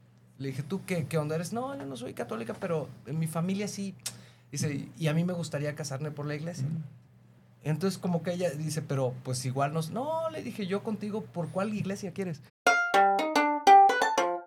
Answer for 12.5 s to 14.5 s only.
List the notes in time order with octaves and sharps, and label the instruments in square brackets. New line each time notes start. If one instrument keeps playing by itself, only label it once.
[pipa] F5
G3
D#4
D4
G4
B4
A5
F3